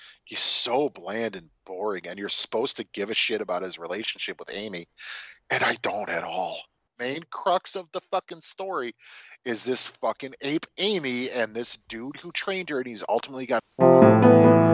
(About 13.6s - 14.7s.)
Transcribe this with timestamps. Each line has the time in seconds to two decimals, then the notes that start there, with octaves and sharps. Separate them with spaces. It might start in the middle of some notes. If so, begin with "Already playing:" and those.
13.80 C3 F3
14.02 A2
14.22 E3 B3
14.44 B3